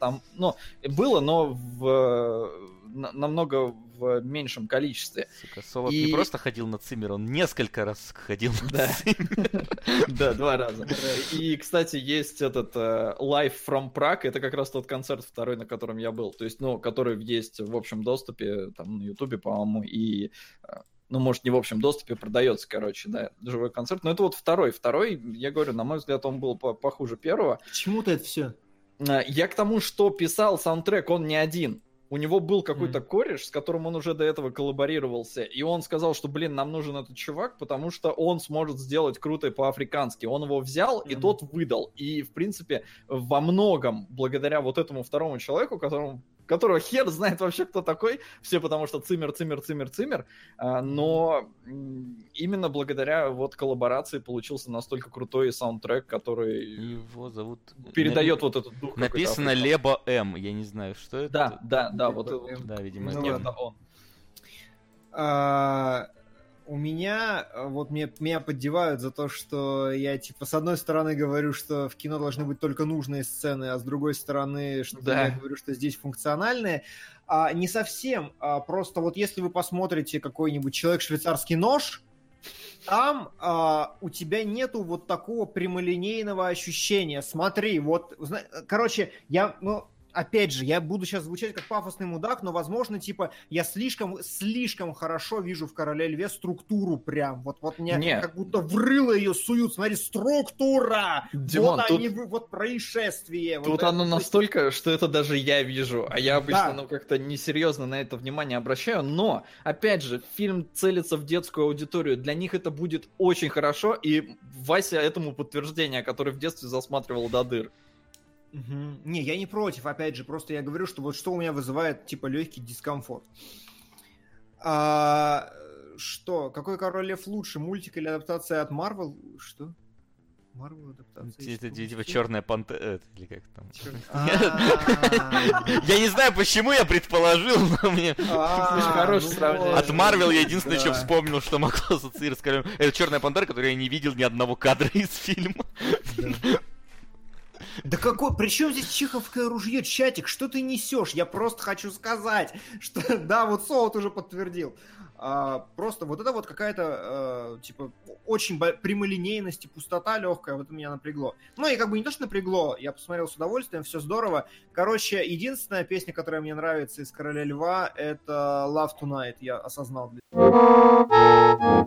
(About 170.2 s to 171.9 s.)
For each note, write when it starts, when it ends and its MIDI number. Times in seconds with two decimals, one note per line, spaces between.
170.35 170.48 43
170.35 170.48 53
170.35 170.48 58
170.49 171.01 58
170.49 171.01 59
171.12 171.52 46
171.12 171.52 69
171.12 171.52 80
171.12 171.52 82
171.60 171.80 41
171.60 171.80 44
171.60 171.80 58
171.60 171.80 80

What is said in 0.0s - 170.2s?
Там, ну, было, но в намного в меньшем количестве. Сука, Солод и... не просто ходил на Циммер, он несколько раз ходил на да. Циммер. Да, два раза. И, кстати, есть этот uh, Live from Prague, это как раз тот концерт второй, на котором я был. То есть, ну, который есть в общем доступе, там, на Ютубе, по-моему, и э, ну, может, не в общем доступе, продается, короче, да, живой концерт. Но это вот второй. Второй, я говорю, на мой взгляд, он был похуже первого. К чему-то это все? Э, я к тому, что писал саундтрек, он не один. У него был какой-то mm. кореш, с которым он уже до этого коллаборировался, и он сказал, что, блин, нам нужен этот чувак, потому что он сможет сделать круто по-африкански. Он его взял, mm-hmm. и тот выдал. И, в принципе, во многом, благодаря вот этому второму человеку, которому которого хер знает вообще, кто такой, все потому что цимер, цимер, цимер, цимер, а, но именно благодаря вот коллаборации получился настолько крутой саундтрек, который его зовут передает На... вот этот дух. Написано Лебо М, я не знаю, что это. Да, да, да, вот. Да, видимо, ну, это он. У меня, э, вот мне, меня поддевают за то, что я, типа, с одной стороны говорю, что в кино должны быть только нужные сцены, а с другой стороны, что да. я говорю, что здесь функциональные. А, не совсем. А, просто вот если вы посмотрите какой-нибудь «Человек-швейцарский нож», там а, у тебя нету вот такого прямолинейного ощущения. Смотри, вот, короче, я, ну, опять же, я буду сейчас звучать как пафосный мудак, но, возможно, типа, я слишком, слишком хорошо вижу в Короле Льве структуру прям. Вот, вот мне Не. как будто врыло ее суют. Смотри, структура! Димон, вот тут- они, вот происшествие. вот Тут это оно вот. настолько, что это даже я вижу, а я обычно, Да. ну, как-то несерьезно на это внимание обращаю, но, опять же, фильм целится в детскую аудиторию, для них это будет очень хорошо, и Вася этому подтверждение, который в детстве засматривал до дыр. Мгм. Не, я не против, опять же, просто я говорю, что вот что у меня вызывает, типа, легкий дискомфорт. А, что? Какой Король Лев лучше, мультик или адаптация от Марвел? Что? Марвел адаптация? Это типа черная пантера, или как там. Я не знаю, почему я предположил, но мне... а, хорошее ну сравнение. От Марвел я единственное, что вспомнил, что могло ассоциироваться с Королем. Это Черная Пантера, которую я не видел ни одного кадра из фильма. Да какой, при чем здесь чеховское ружье, чатик, что ты несешь? Я просто хочу сказать, что да, вот Солод уже подтвердил. А, просто вот это вот какая-то, э, типа, очень прямолинейность и пустота легкая, вот это меня напрягло. Ну и как бы не то, что напрягло, я посмотрел с удовольствием, все здорово. Короче, единственная песня, которая мне нравится из Короля Льва, это Love Tonight, я осознал для